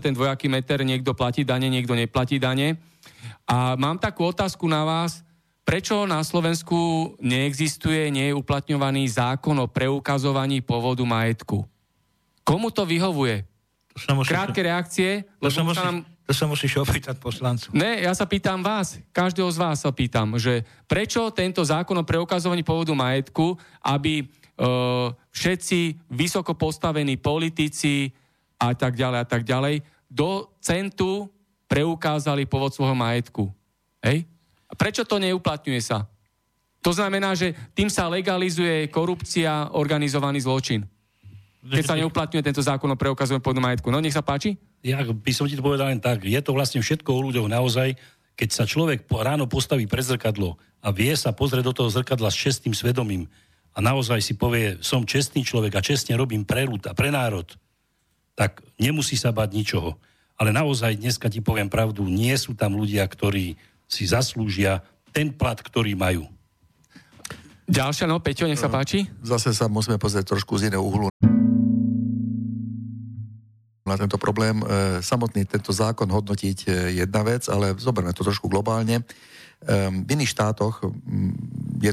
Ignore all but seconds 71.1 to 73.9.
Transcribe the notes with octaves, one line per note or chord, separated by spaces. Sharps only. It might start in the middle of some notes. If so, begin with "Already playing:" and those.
A2 A3 B3